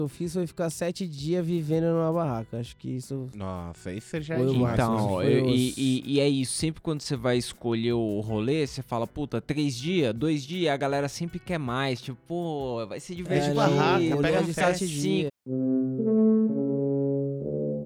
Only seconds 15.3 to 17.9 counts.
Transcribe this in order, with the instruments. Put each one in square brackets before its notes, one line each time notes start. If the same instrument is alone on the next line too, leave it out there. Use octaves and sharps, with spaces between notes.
[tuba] C3
A3
C#3
D2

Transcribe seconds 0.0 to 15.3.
eu fiz foi ficar sete dias vivendo numa barraca. Acho que isso. Nossa, você já é o. Então, eu- os- e, e- e é isso, sempre quando você vai escolher o rolê, você fala, puta, três dias, dois dias, a galera sempre quer mais. Tipo, pô, vai ser divertido. não, barraca, rolê pega de sete cinco,